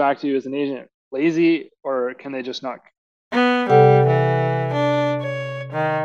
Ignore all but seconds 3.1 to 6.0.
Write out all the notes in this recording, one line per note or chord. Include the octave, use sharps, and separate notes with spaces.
B3
C3 G3 A4 F#5
E3
D4
C#5
D#3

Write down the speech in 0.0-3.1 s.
back to you as an agent lazy or can they just not